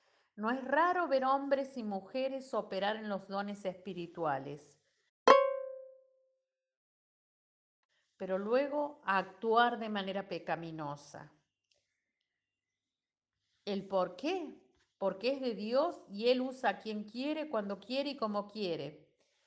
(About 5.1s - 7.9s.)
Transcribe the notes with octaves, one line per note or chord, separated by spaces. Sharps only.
C5 C#5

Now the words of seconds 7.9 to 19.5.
pero luego actuar de manera pecaminosa. ¿El por qué? Porque es de Dios y Él usa a quien quiere, cuando quiere y como quiere.